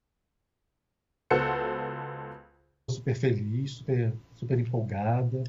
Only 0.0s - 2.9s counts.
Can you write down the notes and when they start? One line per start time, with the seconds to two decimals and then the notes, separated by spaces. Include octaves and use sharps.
1.30 C#2 B3 F#4 A4 C5 C#7